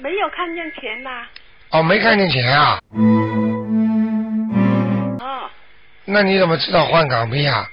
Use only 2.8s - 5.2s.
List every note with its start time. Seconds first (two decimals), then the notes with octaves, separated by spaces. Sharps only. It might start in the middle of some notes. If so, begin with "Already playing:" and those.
2.93 A2 B4
3.62 A3
4.51 A#2 G3 C4 C#4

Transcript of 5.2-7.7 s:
哦，那你怎么知道换港币啊？